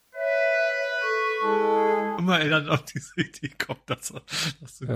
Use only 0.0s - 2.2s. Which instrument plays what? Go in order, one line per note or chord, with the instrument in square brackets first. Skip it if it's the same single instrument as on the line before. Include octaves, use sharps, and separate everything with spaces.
[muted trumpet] B4 [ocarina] C#5 [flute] E5
[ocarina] A4 [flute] C#6
[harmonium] G#3 A4 [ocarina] E4
[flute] G#4